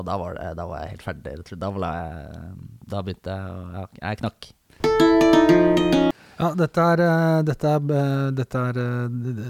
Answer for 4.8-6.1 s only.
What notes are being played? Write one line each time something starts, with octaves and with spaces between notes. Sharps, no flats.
A4
E4
D5
D#4
F3
D#5
C#4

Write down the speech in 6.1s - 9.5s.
Ja, dette er, dette er, dette er